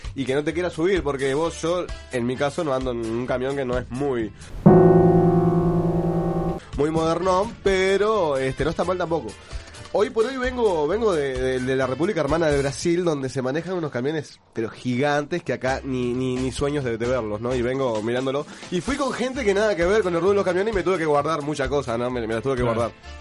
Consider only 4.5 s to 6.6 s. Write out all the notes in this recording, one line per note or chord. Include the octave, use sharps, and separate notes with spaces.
A1 F3 F#4 F#5